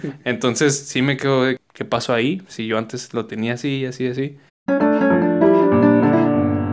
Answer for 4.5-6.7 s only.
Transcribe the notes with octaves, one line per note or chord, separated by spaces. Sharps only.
C#4
A3 D4
C#4
F3
D4
G3 E4
D4
A#2
D4
D3 D4
E4
D4
G1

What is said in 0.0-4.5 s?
Entonces sí me quedo de, ¿qué pasó ahí? Si yo antes lo tenía así, así, así.